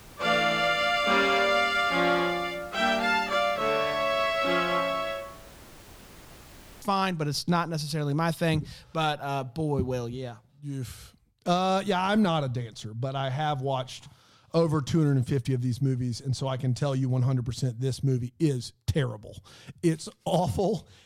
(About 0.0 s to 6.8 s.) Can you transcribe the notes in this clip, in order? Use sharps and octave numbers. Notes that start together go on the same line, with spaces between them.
E3 A3 D4 D5 F5
G3 A#3 C#4
F3 C#4
G3 A#3 D4 E5 G5
F5 A5
D5 F5
D3 A3 D4 C#5 E5
F3 C#4